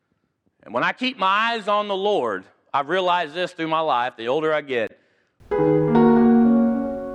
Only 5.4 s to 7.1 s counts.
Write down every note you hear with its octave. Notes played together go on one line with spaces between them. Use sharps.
G#4 B4
D#3
A#3
F#4 A#4
A#3 F#4
C#4
C#4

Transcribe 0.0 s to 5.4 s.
And when I keep my eyes on the Lord, I've realized this through my life, the older I get,